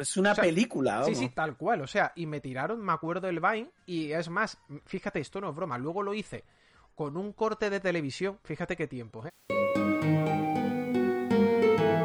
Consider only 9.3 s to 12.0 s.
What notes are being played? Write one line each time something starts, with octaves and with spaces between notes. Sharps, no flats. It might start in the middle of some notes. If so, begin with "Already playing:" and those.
C#5
D#4
D#3
G5
B3
F#4
A#3
A4
E3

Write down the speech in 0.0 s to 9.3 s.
fuese una o sea, película, Sí, sí, tal cual. O sea, y me tiraron, me acuerdo el Vine, y es más, fíjate, esto no es broma, luego lo hice con un corte de televisión, fíjate qué tiempo, ¿eh?